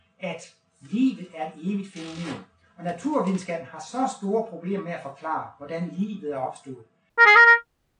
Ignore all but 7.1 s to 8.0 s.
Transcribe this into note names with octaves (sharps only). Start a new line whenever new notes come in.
A#4
G#4
A#4
A#4